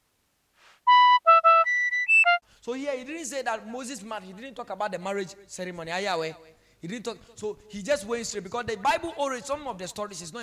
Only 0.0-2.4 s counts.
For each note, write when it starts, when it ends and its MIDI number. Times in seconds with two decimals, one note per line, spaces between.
0.87 1.16 83
1.26 1.38 76
1.44 1.64 76
1.65 1.88 95
1.91 2.06 95
2.08 2.23 100
2.25 2.34 77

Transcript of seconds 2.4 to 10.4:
So here he didn't say that Moses married. He didn't talk about the marriage ceremony. Yahweh. He didn't talk. So he just went straight because the Bible already some of the stories is not